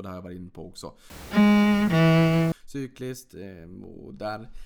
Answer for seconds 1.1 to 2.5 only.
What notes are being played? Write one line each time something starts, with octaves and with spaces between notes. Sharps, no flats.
G#3
E3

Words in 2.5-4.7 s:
Cykliskt eh, och där